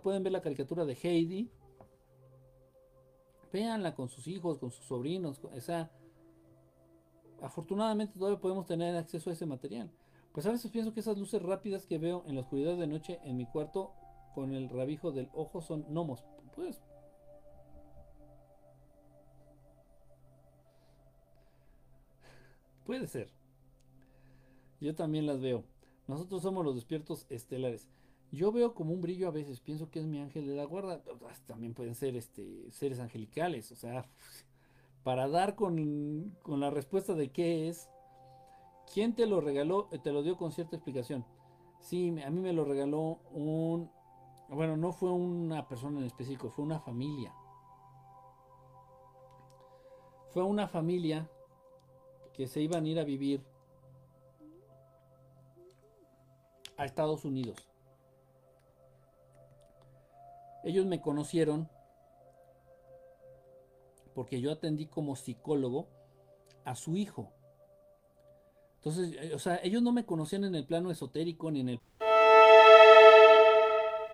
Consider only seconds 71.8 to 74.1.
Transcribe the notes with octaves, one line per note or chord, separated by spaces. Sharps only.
A4 E5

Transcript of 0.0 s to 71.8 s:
Pueden ver la caricatura de Heidi. Véanla con sus hijos, con sus sobrinos. O sea, afortunadamente todavía podemos tener acceso a ese material. Pues a veces pienso que esas luces rápidas que veo en la oscuridad de noche en mi cuarto con el rabijo del ojo son gnomos. Pues. Puede ser. Yo también las veo. Nosotros somos los despiertos estelares. Yo veo como un brillo a veces, pienso que es mi ángel de la guarda. También pueden ser este, seres angelicales, o sea, para dar con, con la respuesta de qué es, ¿quién te lo regaló? Eh, te lo dio con cierta explicación. Sí, a mí me lo regaló un... Bueno, no fue una persona en específico, fue una familia. Fue una familia que se iban a ir a vivir a Estados Unidos. Ellos me conocieron porque yo atendí como psicólogo a su hijo. Entonces, eh, o sea, ellos no me conocían en el plano esotérico, ni en el